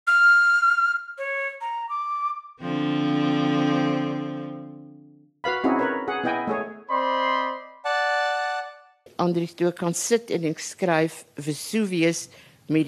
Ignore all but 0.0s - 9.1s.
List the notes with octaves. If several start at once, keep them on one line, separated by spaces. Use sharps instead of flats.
F6
C#5
A#5
D6
D3 F3 C4
F#4 B4 F5 B5
C4 C#4 D#4 E4 F#4 G#4
A#4 B4 C#5
G#4 F#5
B3 E4 D#5 G5 G#5
A3 G#4 C#5
C4 C5 D5 D#5 B5 C6
D5 F#5 A5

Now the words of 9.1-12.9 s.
Andrius, toe kan sit en ek skryf Vesuvius met